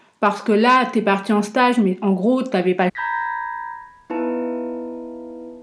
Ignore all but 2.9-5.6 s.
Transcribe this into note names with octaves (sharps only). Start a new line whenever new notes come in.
A#5 B5 G6 G#6 A#6 B6
B3 D#4 E4 B4 A5